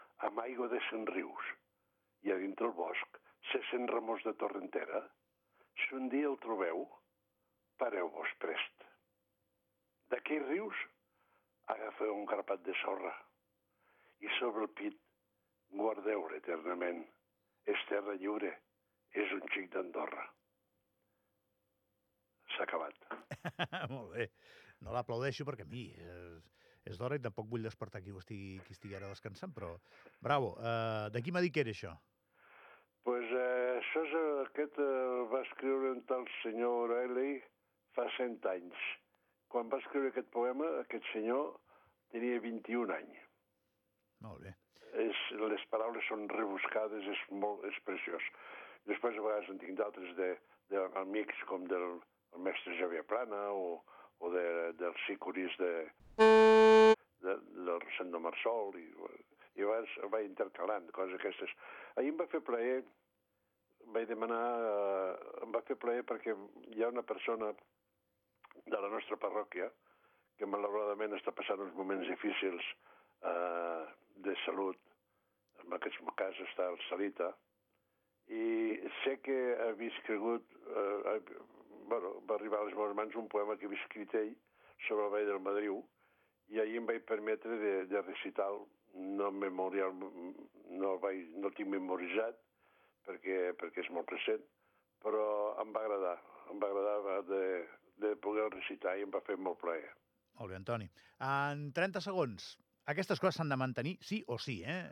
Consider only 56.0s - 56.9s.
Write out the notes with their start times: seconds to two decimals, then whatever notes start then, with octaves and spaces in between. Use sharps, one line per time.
56.20 A3